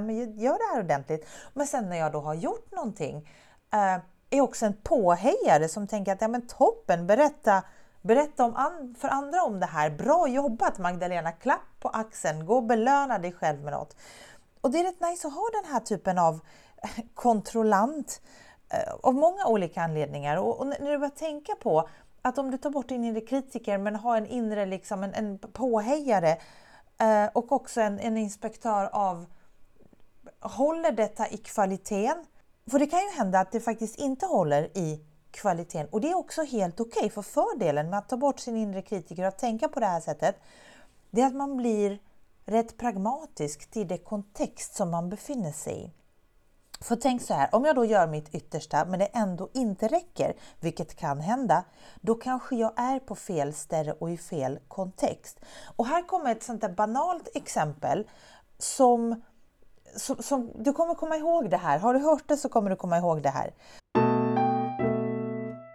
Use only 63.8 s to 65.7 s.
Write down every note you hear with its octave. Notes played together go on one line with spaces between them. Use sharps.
B2 A3 A5
G5
B2 A3 E5